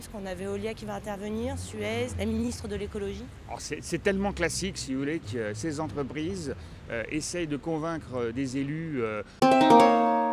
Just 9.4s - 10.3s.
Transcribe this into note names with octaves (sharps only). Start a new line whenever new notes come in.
C4
E5
D#4
A#3
C#5